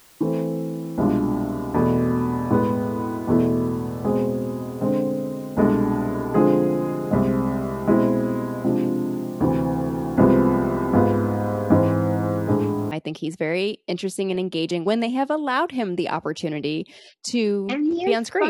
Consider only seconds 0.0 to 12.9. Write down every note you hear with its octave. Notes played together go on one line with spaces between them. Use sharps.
E3 A3 C4
C2 B2 G#3 D4 F4
E2 B2 A3
A2 G#3 B3
E2 B2 A3 E4
B2 G#3 C4 G#4
D3 G#3 C4
C2 B2 G#3 D4 A4
D3 F3 G#3 C4 G#4
C2 C3 G#3
B2 G#3 C4 E4
C3 F3 G#3 D4
D2 C3 E3
C2 C3 F3 G#3 B3
G#2 G#3 B3 F4
G#2 E3 G#3 C4
A2 G#3 D4 G#4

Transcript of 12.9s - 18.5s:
I think he's very interesting and engaging when they have allowed him the opportunity to be on screen.